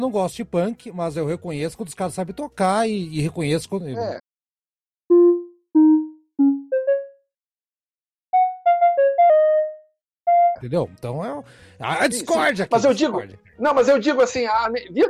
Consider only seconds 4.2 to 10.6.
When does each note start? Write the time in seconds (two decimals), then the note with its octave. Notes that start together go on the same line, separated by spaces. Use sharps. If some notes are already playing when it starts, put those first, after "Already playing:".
5.10 F4
5.75 D#4
6.39 C#4
6.72 C5
6.87 C#5
8.33 F#5
8.66 F5
8.81 F5
8.97 C#5
9.18 F5
9.30 D#5
10.27 F5